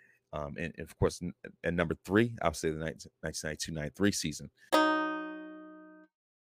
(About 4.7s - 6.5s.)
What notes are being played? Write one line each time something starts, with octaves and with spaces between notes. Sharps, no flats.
F#3 D#4